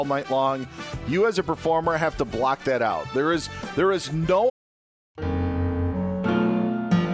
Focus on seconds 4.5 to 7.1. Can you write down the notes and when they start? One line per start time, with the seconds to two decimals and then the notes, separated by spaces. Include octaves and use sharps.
5.18 F#1 F2 D#3
5.93 F#3
6.24 B2 A3 F4 F6 F7
6.91 G1 G2 F3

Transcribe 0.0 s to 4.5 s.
night long, you as a performer have to block that out. There is there is no